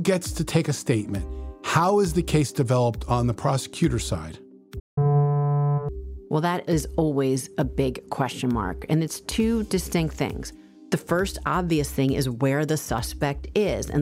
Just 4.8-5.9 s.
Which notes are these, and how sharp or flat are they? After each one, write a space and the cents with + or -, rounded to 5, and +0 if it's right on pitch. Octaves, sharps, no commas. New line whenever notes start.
D3 -30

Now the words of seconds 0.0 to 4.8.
gets to take a statement? How is the case developed on the prosecutor side?